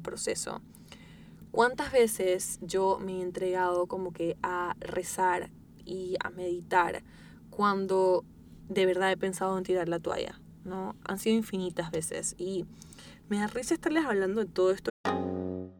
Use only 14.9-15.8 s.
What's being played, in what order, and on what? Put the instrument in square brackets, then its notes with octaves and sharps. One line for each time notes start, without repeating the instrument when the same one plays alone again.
[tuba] F#2 [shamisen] G#3 C4 G#4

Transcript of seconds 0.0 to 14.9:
proceso. ¿Cuántas veces yo me he entregado como que a rezar y a meditar cuando de verdad he pensado en tirar la toalla, ¿no? Han sido infinitas veces y me da risa estarles hablando de todo esto